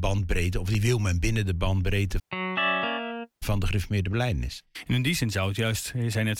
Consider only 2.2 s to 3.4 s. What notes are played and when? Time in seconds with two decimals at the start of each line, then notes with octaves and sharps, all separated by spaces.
2.33 F#3
2.57 C#4 D5 E5
2.83 A#3